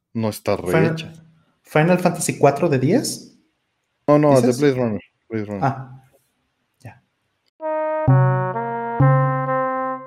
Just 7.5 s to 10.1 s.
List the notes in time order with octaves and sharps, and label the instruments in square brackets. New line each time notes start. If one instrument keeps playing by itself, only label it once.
[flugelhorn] D#4
[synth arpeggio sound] C3 [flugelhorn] F#3
[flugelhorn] A#3
[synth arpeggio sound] C#3 [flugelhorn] C4
[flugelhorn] C4